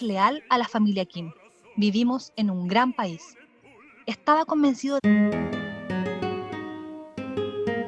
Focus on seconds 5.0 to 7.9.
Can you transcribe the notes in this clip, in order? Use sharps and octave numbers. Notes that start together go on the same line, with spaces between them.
G#3
E2
D5
F#3
G#4
F#4
D#4
C4
G#4
A#3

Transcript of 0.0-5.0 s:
leal a la familia Kim. Vivimos en un gran país. Estaba convencido